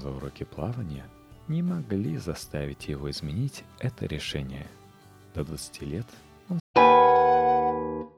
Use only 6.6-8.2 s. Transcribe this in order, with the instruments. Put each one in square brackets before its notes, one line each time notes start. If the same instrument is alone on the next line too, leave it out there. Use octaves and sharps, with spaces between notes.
[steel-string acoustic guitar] D#2 B4 G#5 [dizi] F#5